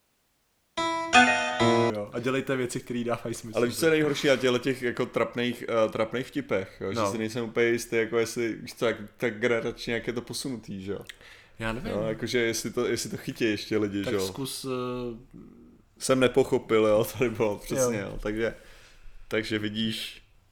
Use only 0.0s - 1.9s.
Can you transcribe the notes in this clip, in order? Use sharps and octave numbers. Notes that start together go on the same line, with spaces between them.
E4
B3 F5 A5 G6
D#5
A#2 E4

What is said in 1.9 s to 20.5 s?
jo, a dělejte věci, které dávají smysl. Ale co je nejhorší na těchto těch jako trapných, uh, trapných vtipech, jo? že No. si nejsem úplně jistý, jako jestli, víš co, jak, tak generačně, jak je to posunutý, že jo. Já nevím, No, jakože jestli to, jestli to chytí ještě lidi, tak že jo. zkus... Uh, Jsem nepochopil, jo, tady bylo přesně, Jo. jo. takže, takže vidíš,